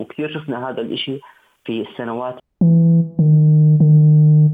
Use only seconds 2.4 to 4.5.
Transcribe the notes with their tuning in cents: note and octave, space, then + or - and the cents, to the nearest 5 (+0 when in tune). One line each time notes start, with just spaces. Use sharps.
E3 +15
D#3 -30
D#3 -40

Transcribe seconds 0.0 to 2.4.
وكثير شفنا هذا الشيء في السنوات